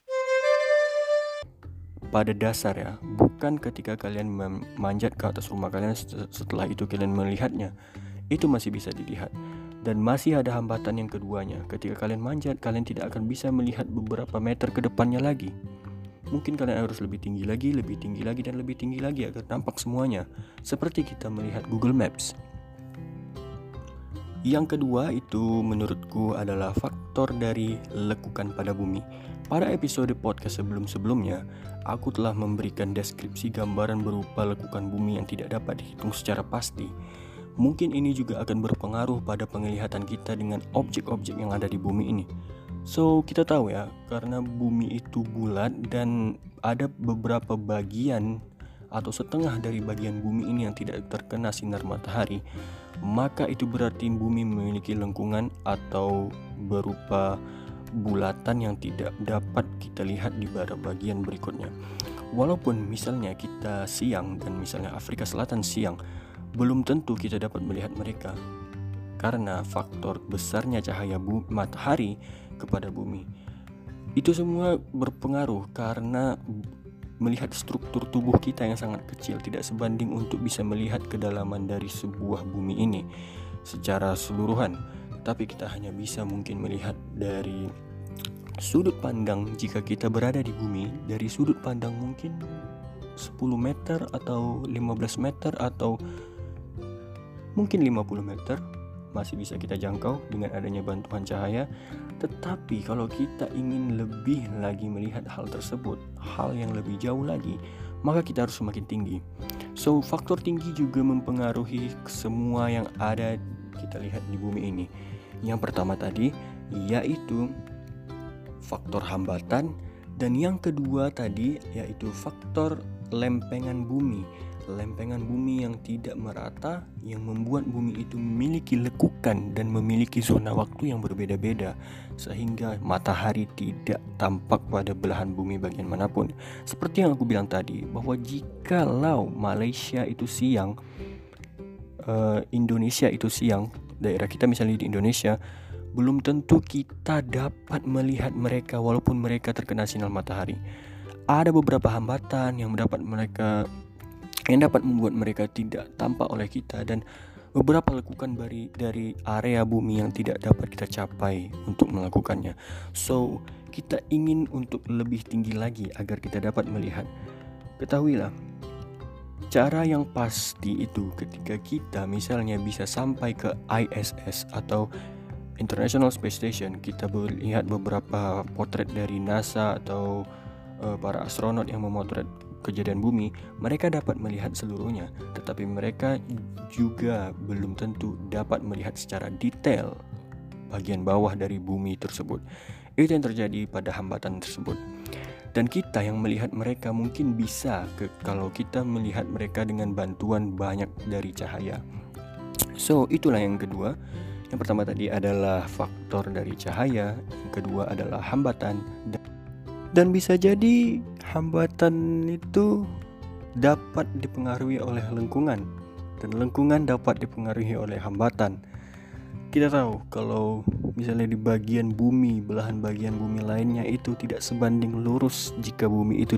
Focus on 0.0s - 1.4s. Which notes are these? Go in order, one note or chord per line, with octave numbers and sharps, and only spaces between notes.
C5
C5
D5
D5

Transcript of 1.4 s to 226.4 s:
Pada dasar ya, bukan ketika kalian memanjat ke atas rumah kalian setelah itu kalian melihatnya. Itu masih bisa dilihat. Dan masih ada hambatan yang keduanya. Ketika kalian manjat, kalian tidak akan bisa melihat beberapa meter ke depannya lagi mungkin kalian harus lebih tinggi lagi, lebih tinggi lagi, dan lebih tinggi lagi agar tampak semuanya, seperti kita melihat Google Maps. Yang kedua itu menurutku adalah faktor dari lekukan pada bumi. Pada episode podcast sebelum-sebelumnya, aku telah memberikan deskripsi gambaran berupa lekukan bumi yang tidak dapat dihitung secara pasti. Mungkin ini juga akan berpengaruh pada penglihatan kita dengan objek-objek yang ada di bumi ini. So, kita tahu ya, karena bumi itu bulat dan ada beberapa bagian atau setengah dari bagian bumi ini yang tidak terkena sinar matahari, maka itu berarti bumi memiliki lengkungan atau berupa bulatan yang tidak dapat kita lihat di bagian berikutnya. Walaupun misalnya kita siang dan misalnya Afrika Selatan siang, belum tentu kita dapat melihat mereka karena faktor besarnya cahaya matahari kepada bumi. Itu semua berpengaruh karena melihat struktur tubuh kita yang sangat kecil tidak sebanding untuk bisa melihat kedalaman dari sebuah bumi ini secara seluruhan. Tapi kita hanya bisa mungkin melihat dari sudut pandang jika kita berada di bumi dari sudut pandang mungkin 10 meter atau 15 meter atau mungkin 50 meter masih bisa kita jangkau dengan adanya bantuan cahaya. Tetapi kalau kita ingin lebih lagi melihat hal tersebut, hal yang lebih jauh lagi, maka kita harus semakin tinggi. So, faktor tinggi juga mempengaruhi semua yang ada kita lihat di bumi ini. Yang pertama tadi yaitu faktor hambatan dan yang kedua tadi yaitu faktor lempengan bumi lempengan bumi yang tidak merata yang membuat bumi itu memiliki lekukan dan memiliki zona waktu yang berbeda-beda sehingga matahari tidak tampak pada belahan bumi bagian mana pun. Seperti yang aku bilang tadi bahwa jikalau Malaysia itu siang uh, Indonesia itu siang, daerah kita misalnya di Indonesia belum tentu kita dapat melihat mereka walaupun mereka terkena sinar matahari. Ada beberapa hambatan yang mendapat mereka yang dapat membuat mereka tidak tampak oleh kita dan beberapa lekukan dari dari area bumi yang tidak dapat kita capai untuk melakukannya. So, kita ingin untuk lebih tinggi lagi agar kita dapat melihat. Ketahuilah, cara yang pasti itu ketika kita misalnya bisa sampai ke ISS atau International Space Station, kita melihat beberapa potret dari NASA atau uh, para astronot yang memotret kejadian bumi, mereka dapat melihat seluruhnya, tetapi mereka juga belum tentu dapat melihat secara detail bagian bawah dari bumi tersebut. Itu yang terjadi pada hambatan tersebut. Dan kita yang melihat mereka mungkin bisa ke, kalau kita melihat mereka dengan bantuan banyak dari cahaya. So, itulah yang kedua. Yang pertama tadi adalah faktor dari cahaya, yang kedua adalah hambatan dan dan bisa jadi hambatan itu dapat dipengaruhi oleh lingkungan dan lingkungan dapat dipengaruhi oleh hambatan. Kita tahu kalau misalnya di bagian bumi, belahan bagian bumi lainnya itu tidak sebanding lurus jika bumi itu